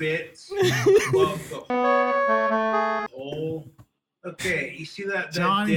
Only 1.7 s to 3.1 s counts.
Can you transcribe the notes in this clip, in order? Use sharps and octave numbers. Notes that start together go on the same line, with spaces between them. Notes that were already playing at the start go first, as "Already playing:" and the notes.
Already playing: B3
C#5
C#5
A3
A3
G#4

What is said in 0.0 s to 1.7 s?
bits above the